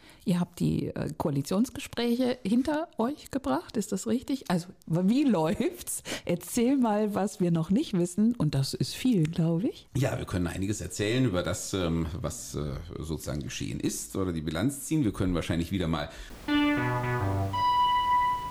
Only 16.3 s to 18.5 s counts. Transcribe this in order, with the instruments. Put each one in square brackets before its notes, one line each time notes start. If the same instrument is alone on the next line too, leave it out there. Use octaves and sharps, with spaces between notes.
[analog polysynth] D4
B2
B2
G2
B5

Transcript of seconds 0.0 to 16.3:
ihr habt die äh, Koalitionsgespräche hinter euch gebracht, ist das richtig? Also wie läuft's? Erzähl mal, was wir noch nicht wissen. Und das ist viel, glaube ich. Ja, wir können einiges erzählen über das, ähm, was äh, sozusagen geschehen ist oder die Bilanz ziehen. Wir können wahrscheinlich wieder mal